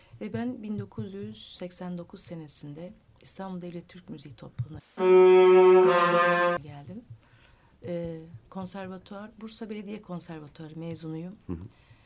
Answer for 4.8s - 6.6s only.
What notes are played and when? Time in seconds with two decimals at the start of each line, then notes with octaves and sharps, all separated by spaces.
4.99 F#3
5.85 F3
6.15 F3